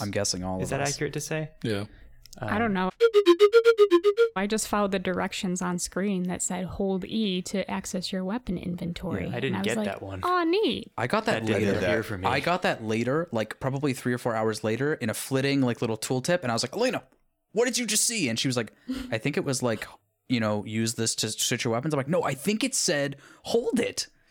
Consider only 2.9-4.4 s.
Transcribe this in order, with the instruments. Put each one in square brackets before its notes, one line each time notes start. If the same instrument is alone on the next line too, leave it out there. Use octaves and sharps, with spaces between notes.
[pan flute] A#4
G#4
F4
G#4
A#4
A#4
G#4
F4
G#4
A#4